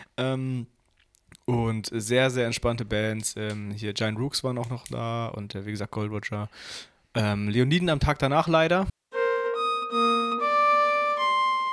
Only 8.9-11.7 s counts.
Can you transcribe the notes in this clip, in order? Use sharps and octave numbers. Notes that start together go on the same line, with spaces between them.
A#4 C5
D#6
A#3 D#6
D5 D6
C6